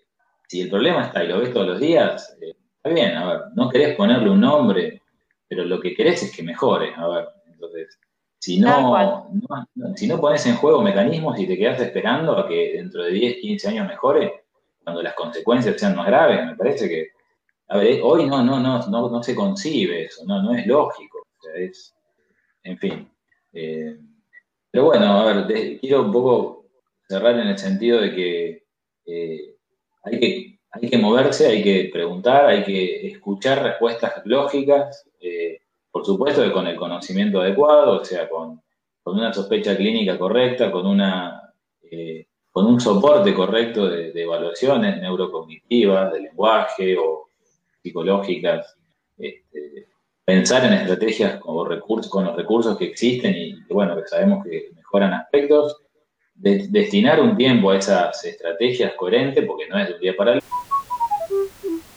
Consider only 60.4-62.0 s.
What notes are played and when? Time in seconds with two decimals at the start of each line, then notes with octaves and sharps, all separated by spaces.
60.51 B5
60.71 C#6
60.90 B5
60.99 A#5
61.10 G#5
61.19 E5
61.30 G4
61.63 G4
61.68 E4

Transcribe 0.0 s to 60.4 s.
si el problema está y lo ves todos los días, bien, a ver, no querés ponerle un nombre, pero lo que querés es que mejore, a ver, entonces, si no, si no pones en juego mecanismos y te quedas esperando a que dentro de 10, 15 años mejore, cuando las consecuencias sean más graves, me parece que, a ver, hoy no, no, no, no, no se concibe eso, no, no es lógico, o sea, es, en fin. Eh, pero bueno, a ver, quiero un poco cerrar en el sentido de que eh, hay que hay que moverse, hay que preguntar, hay que escuchar respuestas lógicas, eh, por supuesto que con el conocimiento adecuado, o sea, con, una sospecha clínica correcta, con, una, eh, con un soporte correcto de, evaluaciones neurocognitivas, de lenguaje o psicológicas, este, pensar en estrategias recursos, con los recursos que existen y bueno, que sabemos que mejoran aspectos destinar un tiempo a esas estrategias coherentes, porque no es de un día para el